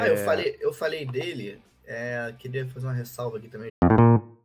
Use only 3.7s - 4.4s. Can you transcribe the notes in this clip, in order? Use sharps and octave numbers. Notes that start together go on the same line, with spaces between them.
F2
A2
A#2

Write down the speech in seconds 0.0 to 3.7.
Ah, eu falei, eu falei dele, é, queria fazer uma ressalva aqui também.